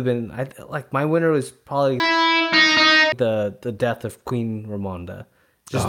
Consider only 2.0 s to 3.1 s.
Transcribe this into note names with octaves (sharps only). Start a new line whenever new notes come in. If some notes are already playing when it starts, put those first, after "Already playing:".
Already playing: E4
D#4
D#4